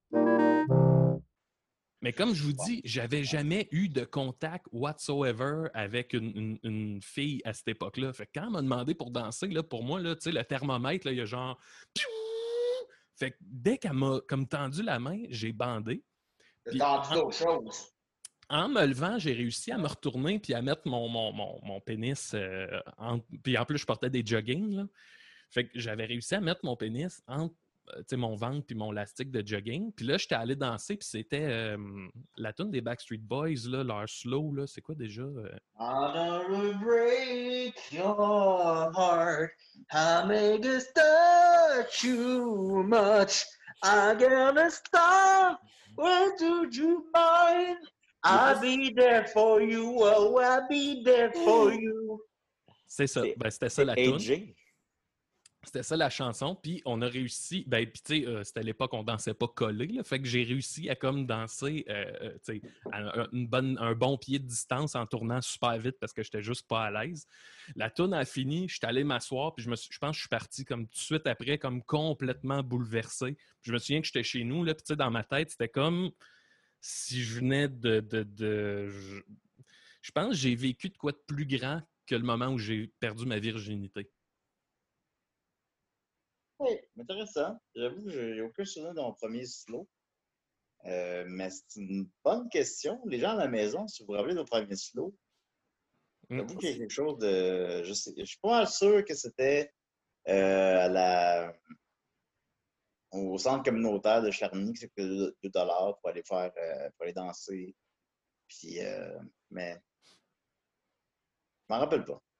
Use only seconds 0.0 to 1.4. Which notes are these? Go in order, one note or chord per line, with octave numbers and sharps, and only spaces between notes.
A#2 G3 A#3 D#4
E4
D#4
C2 C3 E3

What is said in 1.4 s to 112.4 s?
Mais comme je vous dis, j'avais jamais eu de contact whatsoever avec une, une- une fille à cette époque-là. Fait que quand on m'a demandé pour danser, là, pour moi, là, tu sais, le thermomètre, là, il y a genre. Fait que dès qu'elle m'a comme tendu la main, j'ai bandé. T'as Puis- tendu d'autres choses. En me levant, j'ai réussi à me retourner puis à mettre mon, mon, mon, mon pénis. euh, entre- Puis en plus, je portais des jogging. Là. Fait que j'avais réussi à mettre mon pénis entre mon ventre puis mon lastique de jogging. Puis là, j'étais allé danser, puis c'était euh, la tune des Backstreet Boys, là, leur slow. là, C'est quoi déjà? euh? I'm gonna break your heart. I make us touch you much. I'm gonna stop. Where do you mind? I'll be there for you. Oh, I'll be there for you. C'est ça. Ben, c'était ça la tune. C'était ça la chanson, puis on a réussi. Ben, puis tu sais, euh, c'était à l'époque, on dansait pas collé, fait que j'ai réussi à comme danser, euh, euh, un, bon pied de distance en tournant super vite parce que j'étais juste pas à l'aise. La tune a fini, j'étais allé m'asseoir, puis je me suis- je pense que je suis parti comme tout de suite après, comme complètement bouleversé. Je me souviens que j'étais chez nous, là, puis tu sais, dans ma tête, c'était comme si je venais de. je, je pense que j'ai vécu de quoi de plus grand que le moment où j'ai perdu ma virginité. Oui, intéressant. J'avoue que j'ai aucun souvenir de mon premier slow. Euh, mais c'est une bonne question. Les gens à la maison, si vous vous rappelez de votre premier slow, Mm. j'avoue qu'il y a quelque chose de. Je, sais, je suis pas mal sûr que c'était euh, à la au centre communautaire de Charny, que c'était 2 dollars pour aller faire euh, pour aller danser. Puis euh, mais je m'en rappelle pas.